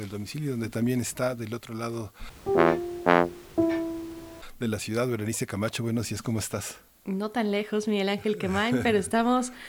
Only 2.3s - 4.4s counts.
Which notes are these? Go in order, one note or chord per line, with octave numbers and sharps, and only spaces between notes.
G4
E2 F4
F2
E4